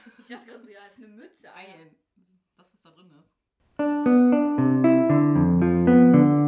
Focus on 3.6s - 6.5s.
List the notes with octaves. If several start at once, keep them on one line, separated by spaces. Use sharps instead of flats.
D4
B3
D4
C3
E4
D3
F2
F3
B3
D3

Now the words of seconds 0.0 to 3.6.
Nee, Ich dachte gerade so, ja, ist eine Mütze. Nein. Das, was da drin ist.